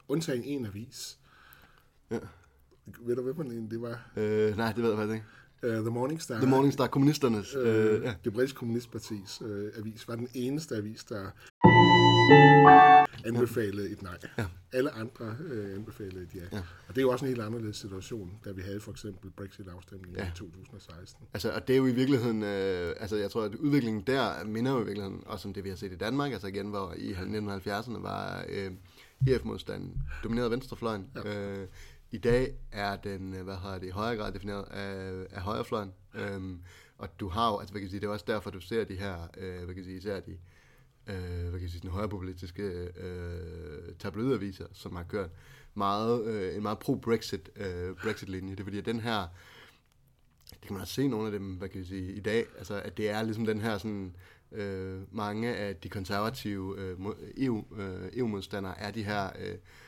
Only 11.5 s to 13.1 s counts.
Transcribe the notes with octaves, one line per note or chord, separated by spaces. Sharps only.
A#1 A5 B5
D3 C#4 A4 G#5 A5
F#5 A5 C#6 D6 G6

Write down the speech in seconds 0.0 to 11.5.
Undtagen en avis. Ja. Ved du, hvem det var? Øh, nej, det ved jeg faktisk ikke. Uh, The Morning Star. The Morning Star, kommunisternes. Uh, uh, ja. Det britiske kommunistpartis uh, avis var den eneste avis, der